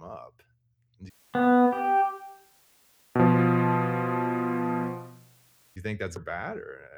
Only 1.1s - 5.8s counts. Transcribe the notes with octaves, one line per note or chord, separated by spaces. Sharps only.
B3
G4
B2 F3